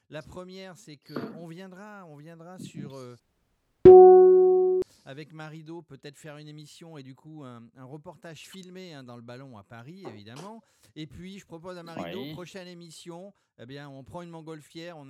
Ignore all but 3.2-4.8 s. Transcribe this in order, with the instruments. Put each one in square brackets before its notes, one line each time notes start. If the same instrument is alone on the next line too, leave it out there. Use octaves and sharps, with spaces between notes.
[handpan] F#4